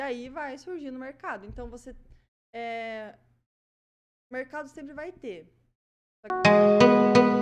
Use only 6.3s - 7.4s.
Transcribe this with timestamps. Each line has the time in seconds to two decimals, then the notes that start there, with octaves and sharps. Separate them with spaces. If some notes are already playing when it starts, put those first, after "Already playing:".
Already playing: F#4
6.45 G#3
6.80 B3
7.15 B3